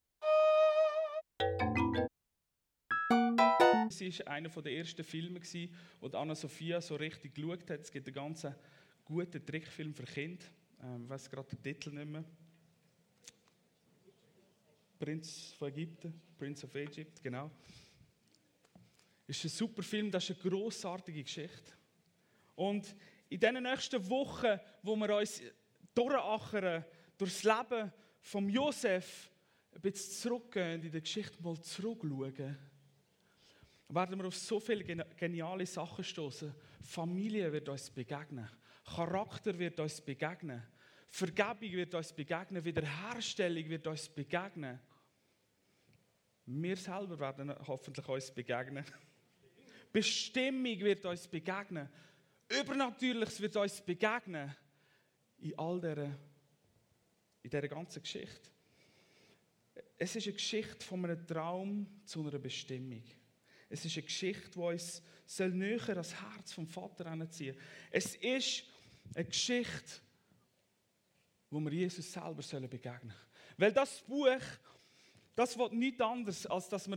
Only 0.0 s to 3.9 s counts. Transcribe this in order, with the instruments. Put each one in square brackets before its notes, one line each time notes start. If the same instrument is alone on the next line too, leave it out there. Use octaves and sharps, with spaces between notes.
[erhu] D#5
[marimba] F#2 A4 B4 C#5 G5
F2 A2 A3 D4 C5 F#5
C4 E4 A#5 B5
B3 A#4 B4 D#5 G5
[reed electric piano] E6 G#6
[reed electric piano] A#3 [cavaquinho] F#5 D6
[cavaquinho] B4 E5 G5
[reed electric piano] F4 B4 D#5 [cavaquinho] F#5 A5 A#5
[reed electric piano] A3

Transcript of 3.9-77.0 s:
sie, ist einer der ersten Filme, wo Anna-Sophia so richtig geschaut hat. Es gibt einen ganz guten Trickfilm für Kinder. Ähm, ich weiß gerade den Titel nicht mehr. Prinz von Ägypten, Prince of Egypt, genau. Ist ein super Film, das ist eine grossartige Geschichte. Und in diesen nächsten Wochen, wo wir uns durchachern, durchs Leben von Josef ein bisschen zurückgehen, in der Geschichte mal zurückschauen, werden wir auf so viele geniale Sachen stoßen. Familie wird uns begegnen. Charakter wird uns begegnen. Vergebung wird uns begegnen. Wiederherstellung wird uns begegnen. Wir selber werden hoffentlich uns begegnen. Bestimmung wird uns begegnen. Übernatürliches wird uns begegnen. In all dieser, in dieser ganzen Geschichte. Es ist eine Geschichte von einem Traum zu einer Bestimmung. Es ist eine Geschichte, die uns soll näher ans Herz vom Vater anziehen Es ist eine Geschichte, wo wir Jesus selber begegnen sollen. Weil das Buch das wird nichts anderes, als dass wir